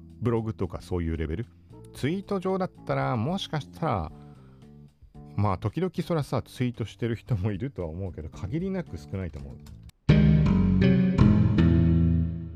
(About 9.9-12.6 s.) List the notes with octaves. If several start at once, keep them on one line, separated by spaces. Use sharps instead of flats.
C#2 D#3 G3 G#3
F#1
C3 F#3
E1 G#2
E2 A2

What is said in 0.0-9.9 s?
ブログとかそういうレベル。ツイート上だったら、もしかしたら、まあ時々それはさ、ツイートしてる人もいるとは思うけど、限りなく少ないと思う。